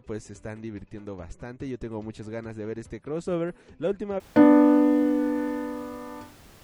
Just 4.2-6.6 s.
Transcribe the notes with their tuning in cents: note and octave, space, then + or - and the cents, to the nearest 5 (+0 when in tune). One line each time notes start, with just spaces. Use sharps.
B3 +0 D4 +10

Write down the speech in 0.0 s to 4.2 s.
pues se están divirtiendo bastante. Yo tengo muchas ganas de ver este crossover. La última